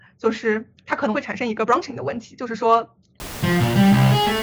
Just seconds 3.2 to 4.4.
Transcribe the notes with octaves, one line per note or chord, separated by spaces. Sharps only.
F3
A#2
G3
C2
G#4
A3